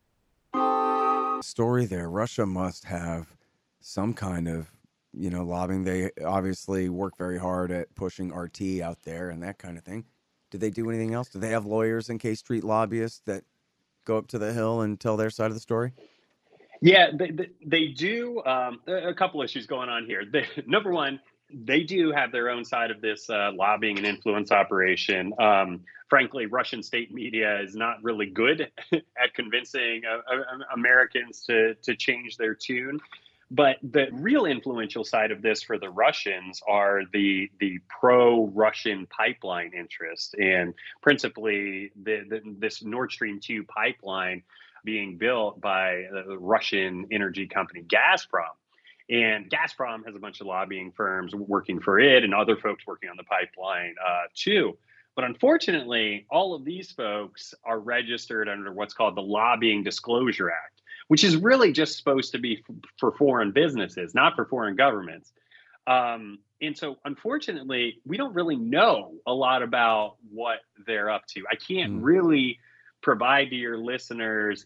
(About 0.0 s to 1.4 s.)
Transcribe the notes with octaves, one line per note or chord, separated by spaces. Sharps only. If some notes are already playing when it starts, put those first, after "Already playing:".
C4 D#4 G4 A4 C6 C#6 D#6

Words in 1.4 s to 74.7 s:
story there? Russia must have some kind of, you know, lobbying. They obviously work very hard at pushing RT out there and that kind of thing. Do they do anything else? Do they have lawyers and K Street lobbyists that go up to the Hill and tell their side of the story? Yeah, they, they, do. Um, a couple issues going on here. They, number one, they do have their own side of this uh, lobbying and influence operation. Um, frankly, Russian state media is not really good at convincing uh, uh, Americans to to change their tune. But the real influential side of this for the Russians are the the pro-Russian pipeline interest, and principally the, the, this Nord Stream two pipeline being built by the Russian energy company Gazprom. And Gazprom has a bunch of lobbying firms working for it and other folks working on the pipeline uh, too. But unfortunately, all of these folks are registered under what's called the Lobbying Disclosure Act, which is really just supposed to be f- for foreign businesses, not for foreign governments. Um, and so, unfortunately, we don't really know a lot about what they're up to. I can't mm. really provide to your listeners